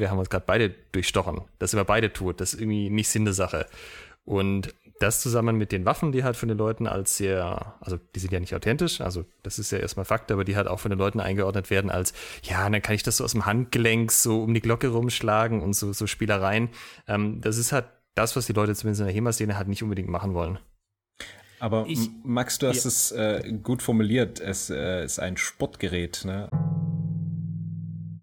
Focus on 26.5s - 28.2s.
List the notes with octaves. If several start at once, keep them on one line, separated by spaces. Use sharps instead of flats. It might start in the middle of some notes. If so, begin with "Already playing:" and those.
G#2 D3 E3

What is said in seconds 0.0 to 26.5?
wir haben uns gerade beide durchstochen. Das sind wir beide tot, das ist irgendwie nicht Sinn der Sache. Und das zusammen mit den Waffen, die halt von den Leuten als sehr, also die sind ja nicht authentisch, also das ist ja erstmal Fakt, aber die halt auch von den Leuten eingeordnet werden als, ja, dann kann ich das so aus dem Handgelenk so um die Glocke rumschlagen und so, so Spielereien. Ähm, das ist halt das, was die Leute zumindest in der HEMA-Szene halt nicht unbedingt machen wollen. Aber ich, Max, du hast ja. es äh, gut formuliert. Es äh, ist ein Sportgerät, ne?